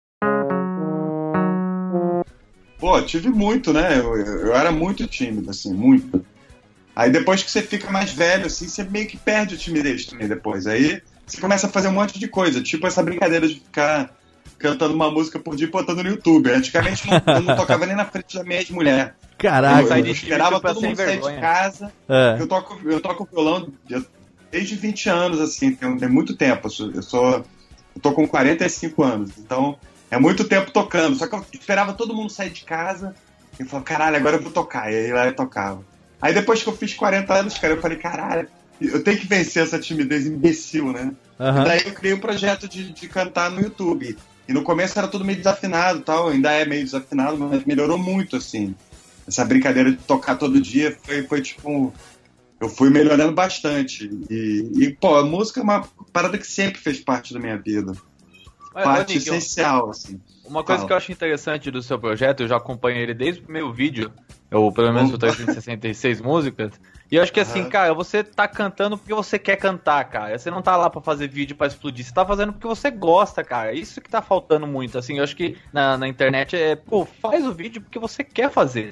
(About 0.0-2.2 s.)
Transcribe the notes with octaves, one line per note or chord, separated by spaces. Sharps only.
C#3 G#3
F#3
D#3
F#3
F3